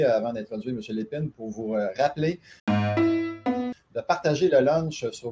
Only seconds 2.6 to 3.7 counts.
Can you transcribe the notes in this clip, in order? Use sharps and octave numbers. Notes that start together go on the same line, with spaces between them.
G#2
E4
B3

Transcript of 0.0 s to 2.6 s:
avant d'introduire M. Lépine pour vous rappeler